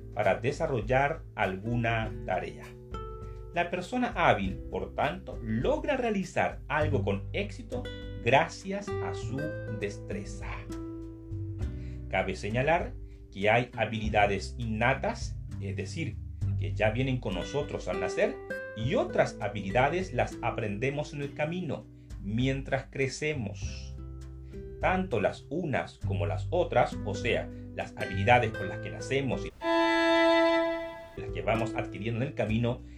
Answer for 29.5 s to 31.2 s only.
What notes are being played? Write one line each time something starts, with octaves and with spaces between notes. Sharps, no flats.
E4 A5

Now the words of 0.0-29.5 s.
para desarrollar alguna tarea. La persona hábil, por tanto, logra realizar algo con éxito gracias a su destreza. Cabe señalar que hay habilidades innatas, es decir, que ya vienen con nosotros al nacer, y otras habilidades las aprendemos en el camino mientras crecemos. Tanto las unas como las otras, o sea, las habilidades con las que nacemos y